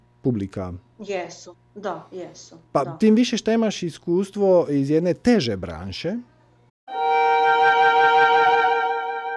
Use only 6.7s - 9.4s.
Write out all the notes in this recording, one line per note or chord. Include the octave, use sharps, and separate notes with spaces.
A#4 G5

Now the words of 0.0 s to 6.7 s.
publika. Jesu, da, jesu. Pa da. tim više što imaš iskustvo iz jedne teže branše,